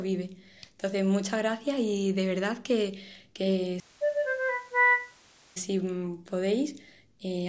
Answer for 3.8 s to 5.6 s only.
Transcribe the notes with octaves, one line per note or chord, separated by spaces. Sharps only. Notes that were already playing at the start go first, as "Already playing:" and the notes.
D5
D5
C5
C5
B4
B4